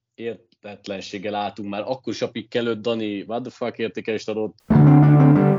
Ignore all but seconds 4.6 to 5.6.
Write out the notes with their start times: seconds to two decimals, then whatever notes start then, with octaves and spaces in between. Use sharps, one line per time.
4.70 D2 D3 A3
4.87 C4
5.03 D4
5.20 C4
5.35 D3 G3